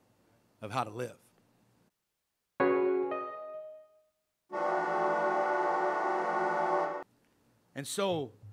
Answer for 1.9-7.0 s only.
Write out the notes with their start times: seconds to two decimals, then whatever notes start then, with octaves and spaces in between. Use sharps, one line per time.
2.60 C#4 F#4 G#4 B4 C#5 G#5
3.11 D#5
4.52 E3 F3 G3 A3 D4 F#4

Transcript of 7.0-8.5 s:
And so